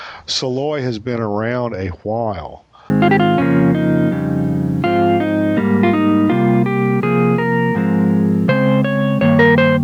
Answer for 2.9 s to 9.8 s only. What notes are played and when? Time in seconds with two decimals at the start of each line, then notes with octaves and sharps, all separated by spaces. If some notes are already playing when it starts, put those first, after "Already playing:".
Already playing: G#2 D#3 G#3 C4
3.02 F4
3.11 G4
3.20 F4
3.38 F2 C#3 F3 A#3 C#4
3.75 D#4
4.11 F2 C#3 G3
4.84 G#2 F3 C4 F4
5.20 D#4
5.57 G#2 G3 A#3
5.83 F4
5.93 D#4
6.29 C3 G3 A#3 F4
6.66 G4
7.03 C3 F3 A#3 G#4
7.38 A#4
7.75 G#2 F3 G#3 C4
8.48 C#3 G#3 C4 C5
8.84 C#5
9.21 G2 D#3 A#3 C#5
9.39 A#4
9.58 C5